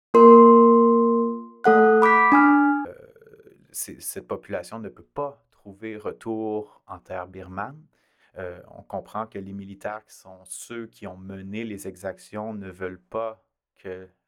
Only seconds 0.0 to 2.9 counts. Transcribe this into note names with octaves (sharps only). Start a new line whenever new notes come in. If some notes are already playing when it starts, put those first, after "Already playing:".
A#3 F4 A#4 C6
A3 A4 F#5 F#6
B5 D6 G6 B6
D4 G#5 F6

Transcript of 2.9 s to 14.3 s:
cette population ne peut pas trouver retour en terre birmane. on comprend que les militaires qui sont ceux qui ont mené les exactions ne veulent pas que